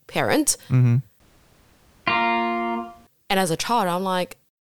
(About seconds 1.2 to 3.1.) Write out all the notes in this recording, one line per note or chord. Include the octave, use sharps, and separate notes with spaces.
A#3 F4